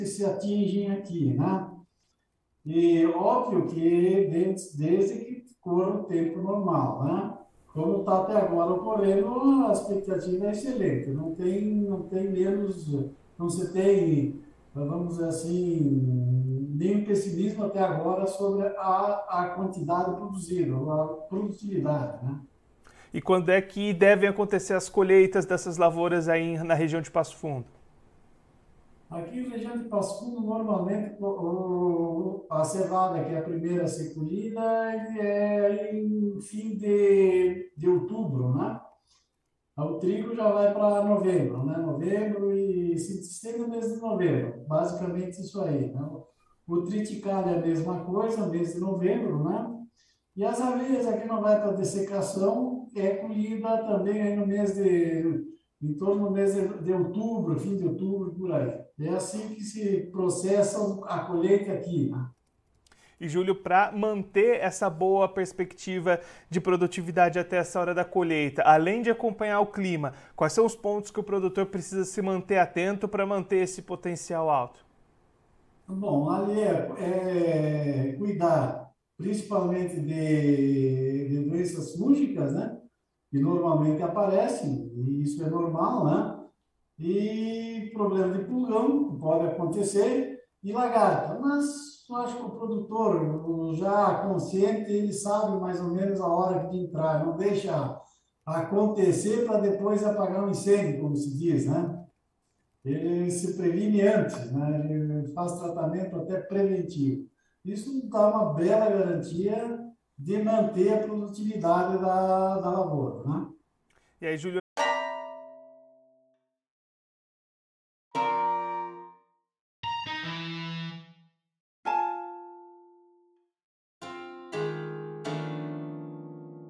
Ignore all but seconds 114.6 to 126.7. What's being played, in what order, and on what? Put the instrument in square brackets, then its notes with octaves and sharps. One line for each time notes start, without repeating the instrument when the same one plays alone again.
[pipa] C3 D5 A#5 B5
[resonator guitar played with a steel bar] F3 C4 A#4 [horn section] D5 A#5
[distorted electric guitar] A#5
D#4
E3
[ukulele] F4 G#5 A5
[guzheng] C4 F4
D#3 G#3 F4 G4 B5
D#3 F3 A3 B3 C#4 D4